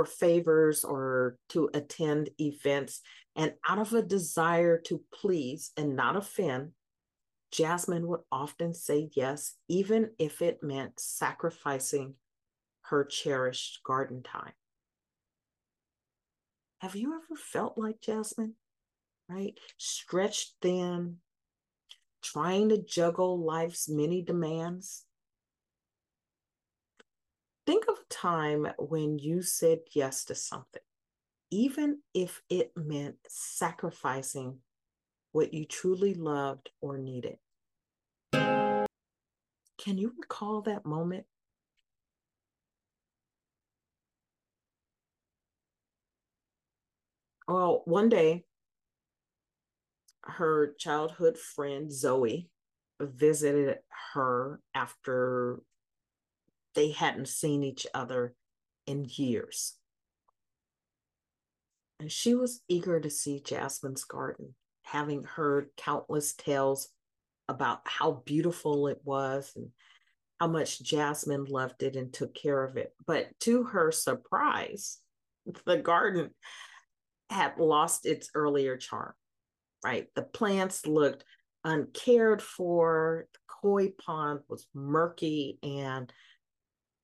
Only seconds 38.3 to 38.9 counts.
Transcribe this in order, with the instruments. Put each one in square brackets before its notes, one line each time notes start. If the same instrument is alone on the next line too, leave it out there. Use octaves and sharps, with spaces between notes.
[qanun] G#3 C4 G#4 C5